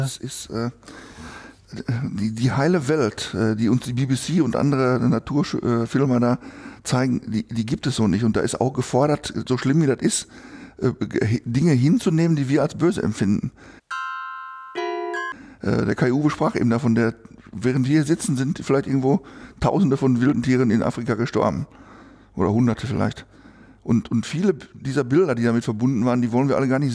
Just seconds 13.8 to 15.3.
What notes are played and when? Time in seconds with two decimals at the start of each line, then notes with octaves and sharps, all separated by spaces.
13.91 C6 E6 F6 G6
14.75 F4 F#4 G#4 F5 B5
15.14 C6 G6 G#6